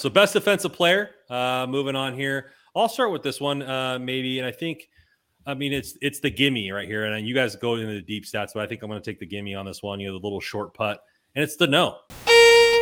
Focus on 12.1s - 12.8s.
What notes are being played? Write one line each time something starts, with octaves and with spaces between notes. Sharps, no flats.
A#4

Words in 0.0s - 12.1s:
So best defensive player. Uh, moving on here. I'll start with this one, uh, maybe. And I think, I mean, it's it's the gimme right here. And you guys go into the deep stats, but I think I'm going to take the gimme on this one. You know, the little short putt, and it's Danault.